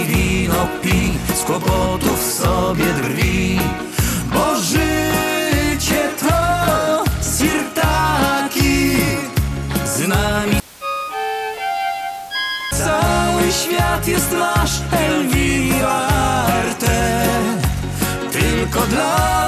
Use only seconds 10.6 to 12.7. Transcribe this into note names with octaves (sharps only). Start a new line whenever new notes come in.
C#5 D#6
A4 G5
F5 G5
C6 G#6